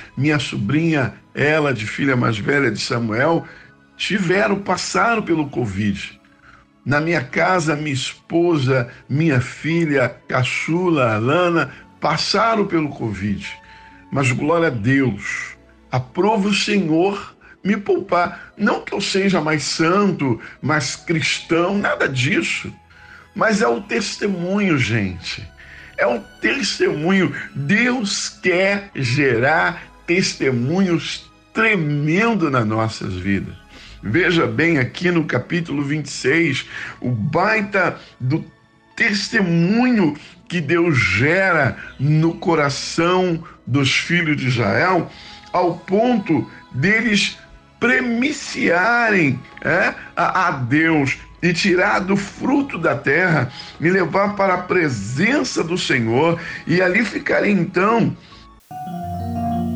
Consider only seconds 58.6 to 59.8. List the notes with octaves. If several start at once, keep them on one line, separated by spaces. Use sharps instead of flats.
D3 F#5
F3
F5
F#2
E5
A#3
D3 F5
F3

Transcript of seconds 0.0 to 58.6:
minha sobrinha, ela de filha mais velha de Samuel, tiveram, passaram pelo Covid. Na minha casa, minha esposa, minha filha, caçula, Alana, passaram pelo Covid. Mas glória a Deus, aprova o Senhor me poupar. Não que eu seja mais santo, mais cristão, nada disso. Mas é o testemunho, gente. É o testemunho. Deus quer gerar testemunhos tremendo nas nossas vidas. Veja bem aqui no capítulo 26, o baita do testemunho que Deus gera no coração dos filhos de Israel, ao ponto deles premiciarem é, a, a Deus e tirar do fruto da terra, me levar para a presença do Senhor, e ali ficarei então,